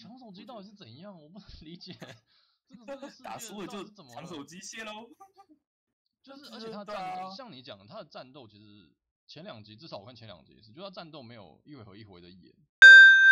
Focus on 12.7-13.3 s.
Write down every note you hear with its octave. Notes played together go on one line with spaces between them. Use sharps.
G6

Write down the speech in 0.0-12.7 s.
抢手机到底是怎样？我不能理解。这个打输了就抢手机卸喽。就是，而且它战像你讲的，他的战斗其实。前两集至少我看前两集是，就他战斗没有一回合一回的演，